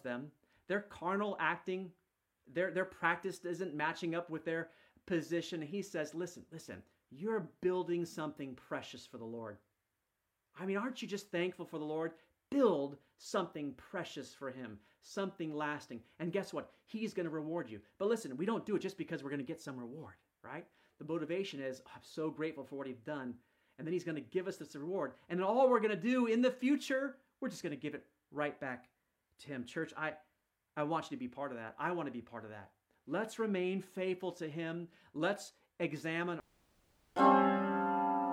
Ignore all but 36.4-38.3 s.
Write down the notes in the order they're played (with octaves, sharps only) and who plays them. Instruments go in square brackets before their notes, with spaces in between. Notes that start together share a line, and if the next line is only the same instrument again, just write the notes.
[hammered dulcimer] F3 G3 C4 C#4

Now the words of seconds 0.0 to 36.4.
them. Their carnal acting, their, their practice isn't matching up with their position. He says, Listen, listen, you're building something precious for the Lord. I mean, aren't you just thankful for the Lord? Build something precious for Him, something lasting. And guess what? He's going to reward you. But listen, we don't do it just because we're going to get some reward, right? The motivation is, oh, I'm so grateful for what He's done. And then He's going to give us this reward. And all we're going to do in the future we're just going to give it right back to Him. Church, I, I want you to be part of that. I want to be part of that. Let's remain faithful to Him. Let's examine